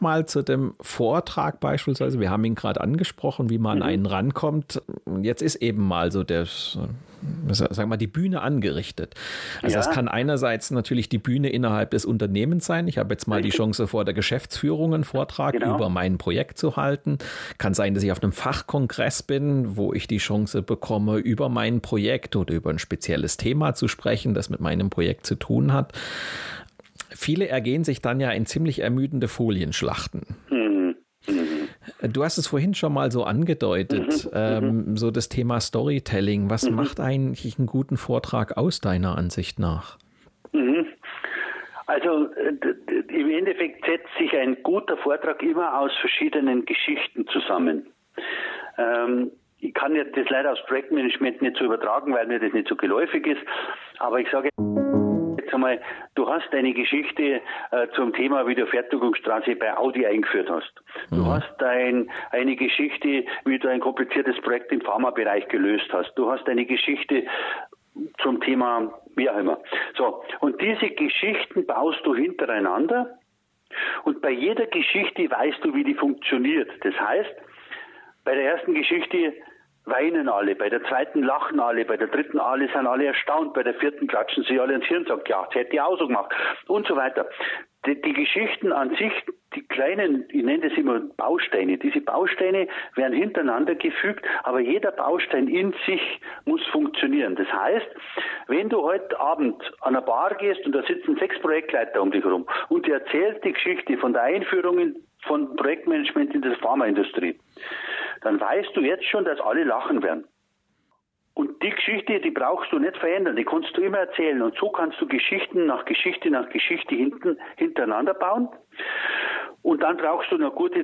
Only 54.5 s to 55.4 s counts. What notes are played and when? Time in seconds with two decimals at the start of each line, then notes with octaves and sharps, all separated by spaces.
54.58 G#2
54.76 C#4
54.93 G#2
55.12 E3